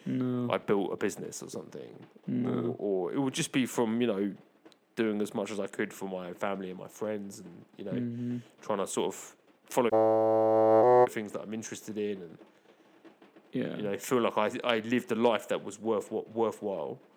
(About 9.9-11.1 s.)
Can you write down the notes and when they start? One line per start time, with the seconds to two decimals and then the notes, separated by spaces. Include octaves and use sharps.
9.92 A2
10.82 B2